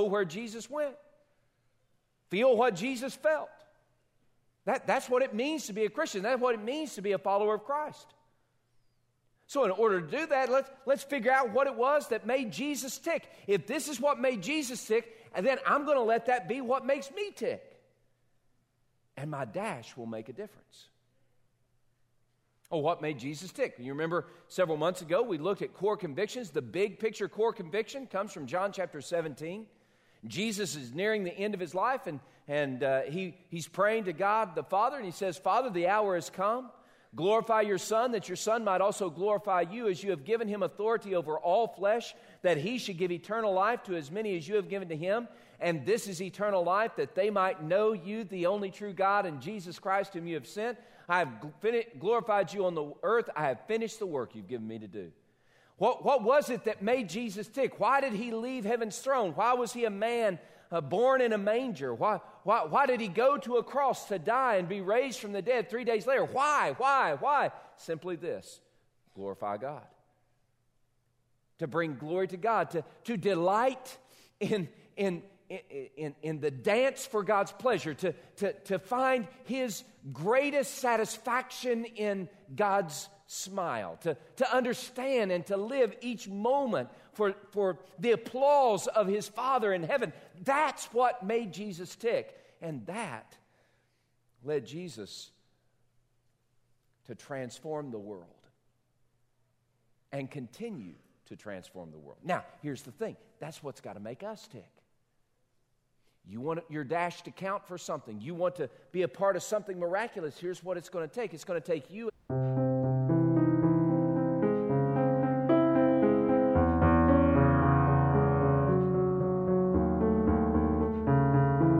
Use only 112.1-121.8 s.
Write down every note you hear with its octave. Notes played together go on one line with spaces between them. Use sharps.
C3
C4
C3
E3
D#4
E3
C4
C4
G#3
C#3
C4
C4
E4
C4
G#3
C4
E2
E2
C#4
C#3
C#3
C#3
G#3
C#3
F#3
F#3
F#3
F#3
D#2
A3
D#2
D#2
A3
C#3
C#3
E3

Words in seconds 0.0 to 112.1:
where Jesus went. Feel what Jesus felt. That, that's what it means to be a Christian. That's what it means to be a follower of Christ. So, in order to do that, let's, let's figure out what it was that made Jesus tick. If this is what made Jesus tick, then I'm going to let that be what makes me tick. And my dash will make a difference. Oh, what made Jesus tick? You remember several months ago we looked at core convictions. The big picture core conviction comes from John chapter 17. Jesus is nearing the end of his life and, and uh, he, he's praying to God the Father and he says, Father, the hour has come. Glorify your Son, that your Son might also glorify you, as you have given him authority over all flesh, that he should give eternal life to as many as you have given to him. And this is eternal life, that they might know you, the only true God, and Jesus Christ, whom you have sent. I have glorified you on the earth. I have finished the work you've given me to do. What, what was it that made Jesus tick? Why did he leave heaven's throne? Why was he a man uh, born in a manger? Why, why, why did he go to a cross to die and be raised from the dead three days later? Why? Why? Why? Simply this glorify God. To bring glory to God, to, to delight in, in, in, in, the dance for God's pleasure, to, to, to find his greatest satisfaction in God's smile, to, to understand and to live each moment for, for the applause of his Father in heaven. That's what made Jesus tick. And that led Jesus to transform the world and continue to transform the world. Now, here's the thing that's what's got to make us tick. You want your dash to count for something. You want to be a part of something miraculous. Here's what it's going to take it's going to take you